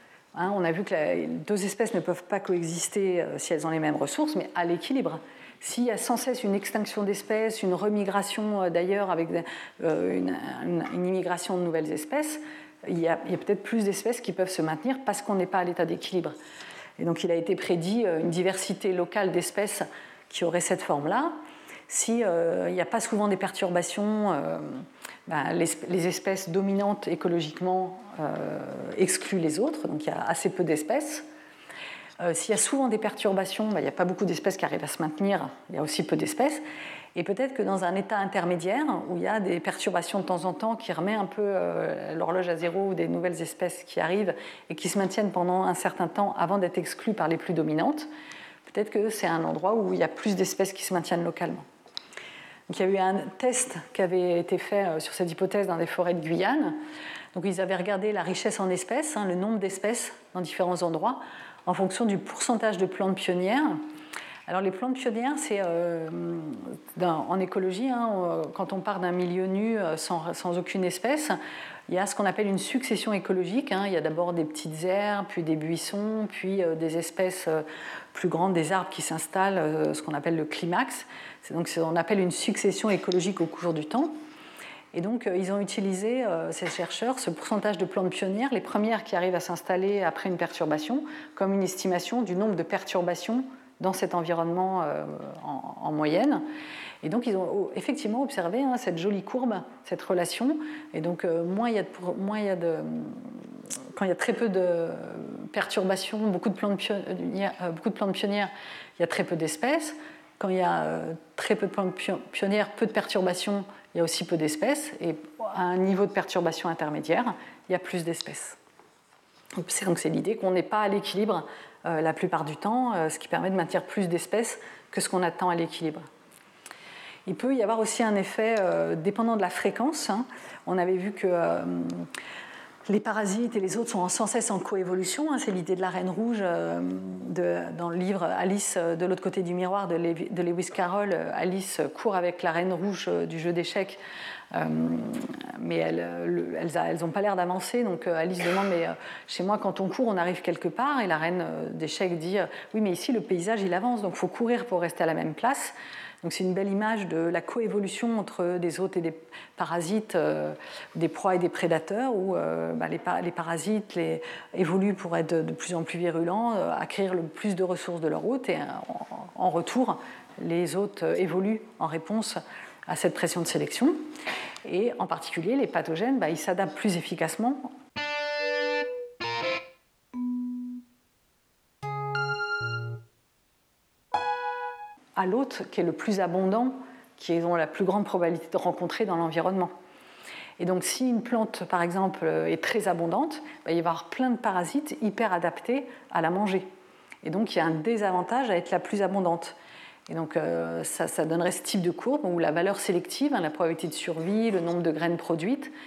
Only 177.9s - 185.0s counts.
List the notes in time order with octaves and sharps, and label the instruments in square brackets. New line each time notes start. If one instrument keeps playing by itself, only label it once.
[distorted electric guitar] D4
[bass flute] B4
[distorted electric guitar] F4 A#4
[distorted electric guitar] E4 F4 [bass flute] C5
[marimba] B3
[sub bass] C#3 [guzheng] G#4
[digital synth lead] F6
[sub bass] A#2
[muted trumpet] B4 [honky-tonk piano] G#5